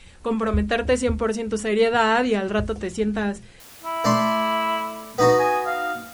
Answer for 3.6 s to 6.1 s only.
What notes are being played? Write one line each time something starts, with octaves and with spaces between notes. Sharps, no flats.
E4
A3 D5 C6
B3 D#4 F#4
G#5
F5